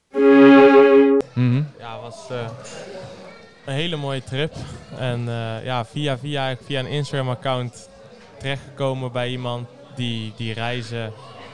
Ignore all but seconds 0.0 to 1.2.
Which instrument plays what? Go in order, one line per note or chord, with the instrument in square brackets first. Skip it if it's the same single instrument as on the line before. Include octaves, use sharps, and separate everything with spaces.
[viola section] C#4 G#4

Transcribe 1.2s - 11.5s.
Mhm. Ja, was eh, een hele mooie trip. En eh, ja, via, via, via een Instagram-account terechtgekomen bij iemand die die reizen